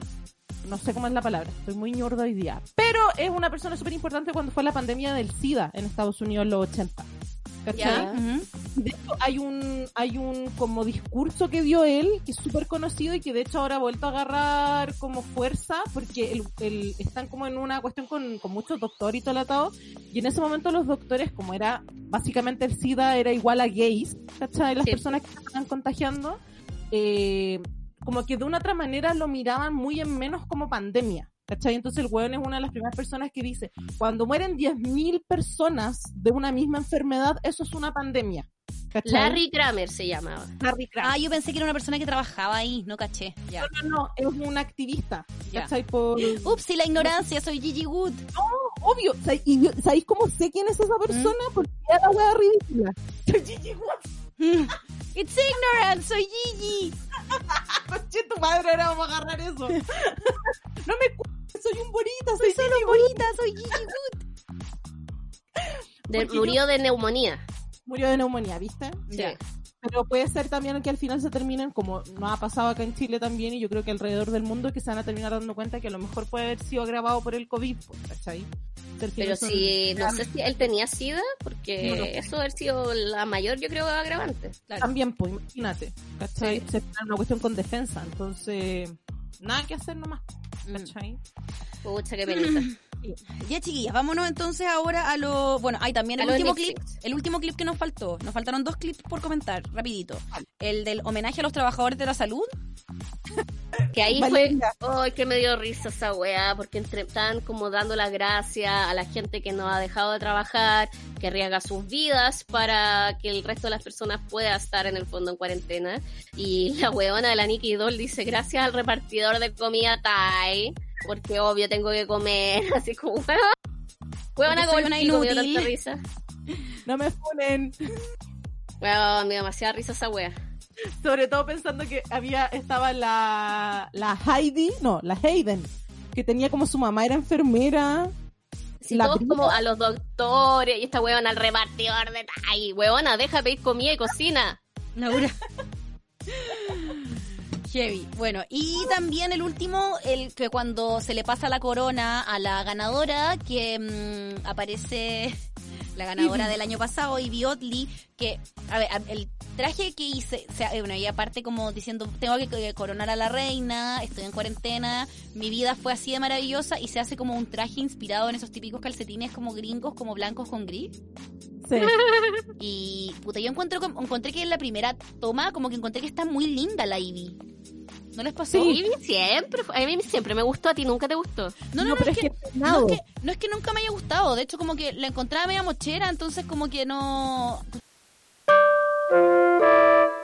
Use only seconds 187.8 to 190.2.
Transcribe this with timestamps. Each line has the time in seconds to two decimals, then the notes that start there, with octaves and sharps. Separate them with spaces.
188.48 D5 D6 G6
189.11 F4 C5
189.60 E4 A4 D5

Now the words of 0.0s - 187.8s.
No sé cómo es la palabra, estoy muy ñorda hoy día. Pero es una persona súper importante cuando fue la pandemia del SIDA en Estados Unidos en los 80. De hecho, hay un, hay un como discurso que dio él, que es súper conocido y que de hecho ahora ha vuelto a agarrar como fuerza, porque el, el- están como en una cuestión con, con muchos doctores y todo el atado, y en ese momento los doctores, como era, básicamente el SIDA era igual a gays, ¿cachai? Las Sí. personas que se estaban contagiando, eh, como que de una otra manera lo miraban muy en menos como pandemia. ¿Cachai? Entonces el weón es una de las primeras personas que dice, cuando mueren 10.000 personas de una misma enfermedad, eso es una pandemia. ¿Cachai? Larry Kramer se llamaba. Larry Kramer. Ah, yo pensé que era una persona que trabajaba ahí, no caché. Ya. No, no, no, es un activista. Ya. ¿Cachai? Por... Ups, y la ignorancia, soy Gigi Wood. Obvio. O sea, y yo- ¿Sabéis cómo sé quién es esa persona? Porque era la wea ridícula. Gigi Watts. It's ignorant, soy Gigi. Conche tu madre, ahora vamos a agarrar eso. no me cu soy un bonita, soy Soy solo Gigi bonita, soy Gigi Wood. De- Porque yo- murió de neumonía. Murió de neumonía, ¿viste? Sí. Pero puede ser también que al final se terminen, como no ha pasado acá en Chile también, y yo creo que alrededor del mundo, que se van a terminar dando cuenta que a lo mejor puede haber sido agravado por el COVID, pues, ¿cachai? Pero si, no sé si él tenía SIDA, porque No, no. eso haber sido la mayor, yo creo, agravante. Claro. También, pues, imagínate, ¿cachai? Se trata de una cuestión con defensa, entonces, nada que hacer nomás, Mm. ¿cachai? Pucha, qué penita. Ya, chiquillas, vámonos entonces ahora a lo... Bueno, hay también A el los último lip clip. El último clip que nos faltó. Nos faltaron dos clips por comentar, rapidito. El del homenaje a los trabajadores de la salud. Que ahí Valeria. fue, ay, que me dio risa esa weá, porque entre, estaban como dando las gracias a la gente que no ha dejado de trabajar, que arriesga sus vidas para que el resto de las personas pueda estar en el fondo en cuarentena. Y la weona de la Nikki Doll dice, gracias al repartidor de comida Thai, porque obvio tengo que comer, así como. Weona Porque soy como una inútil. tanta risa. No me ponen, Weón, me demasiada risa esa wea. sobre todo pensando que había, estaba la, la Heidi, no, la Hayden, que tenía como su mamá era enfermera, Si La todos prima- como a los doctores y esta huevona al repartidor de ay, huevona, deja de pedir comida y cocina. Laura. Heavy. Bueno, y también el último, el que cuando se le pasa la corona a la ganadora, que mm, aparece la ganadora del año pasado, Ivy Otley, que, a ver, el traje que hice, o sea, bueno, y aparte como diciendo, tengo que coronar a la reina, estoy en cuarentena, mi vida fue así de maravillosa, y se hace como un traje inspirado en esos típicos calcetines como gringos, como blancos con gris. sí. Y puta, yo encuentro, como- encontré que en la primera toma, como que encontré que está muy linda la Ivy. ¿No les pasó? Sí. Siempre, a mí siempre me gustó, a ti nunca te gustó. No, no, no, pero es que, no, es que, no es que nunca me haya gustado. De hecho, como que la encontraba media mochera, entonces como que no,